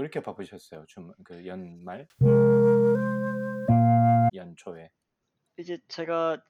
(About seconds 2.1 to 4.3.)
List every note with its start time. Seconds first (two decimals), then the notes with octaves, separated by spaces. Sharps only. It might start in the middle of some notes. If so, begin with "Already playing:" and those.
2.21 C3 F3 G#3 A#4
2.95 C5
3.68 A#2 A#3 F5